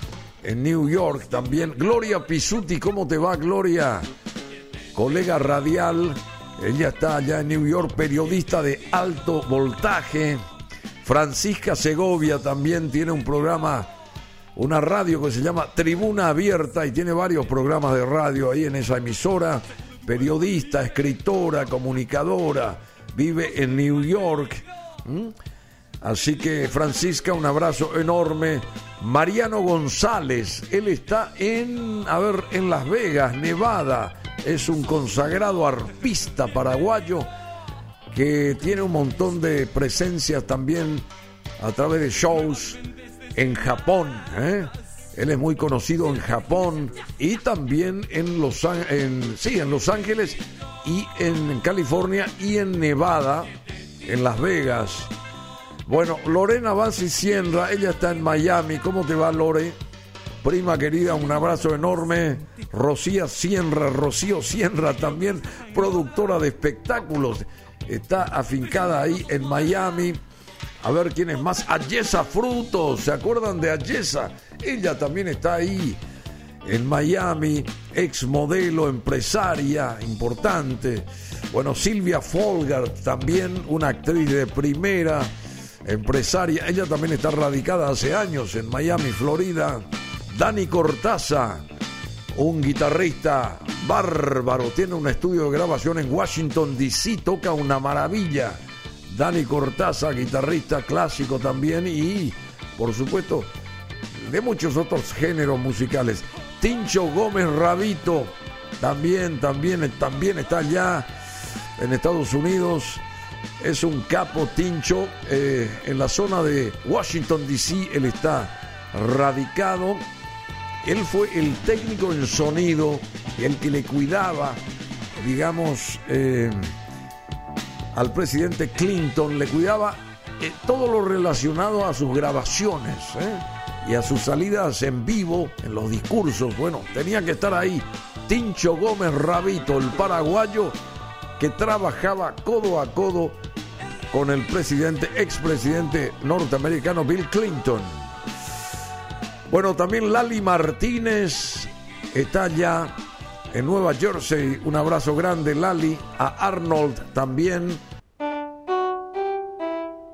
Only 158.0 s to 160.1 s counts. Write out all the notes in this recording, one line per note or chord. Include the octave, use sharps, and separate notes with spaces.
D4
F#4
G4
E4